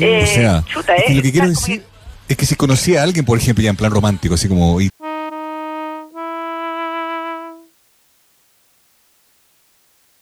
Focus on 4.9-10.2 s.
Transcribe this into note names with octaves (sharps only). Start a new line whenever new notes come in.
D#4
D#4
E4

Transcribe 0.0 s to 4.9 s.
Eh, o sea, chuta, lo que quiero decir es que si conocía a alguien, por ejemplo, ya en plan romántico, así como, y,